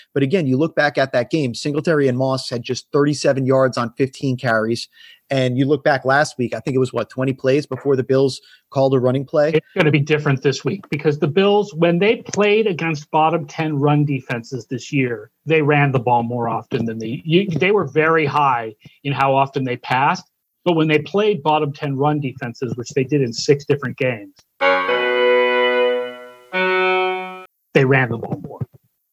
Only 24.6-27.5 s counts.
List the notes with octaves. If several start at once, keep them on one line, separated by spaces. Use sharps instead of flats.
F#2 C#4 A#4 C#5
B2 B4
F#3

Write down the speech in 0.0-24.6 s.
But again, you look back at that game, Singletary and Moss had just 37 yards on 15 carries. And you look back last week, I think it was what, 20 plays before the Bills called a running play? It's going to be different this week because the Bills, when they played against bottom 10 run defenses this year, they ran the ball more often than the, you, they were very high in how often they passed but when they played bottom 10 run defenses, which they did in six different games,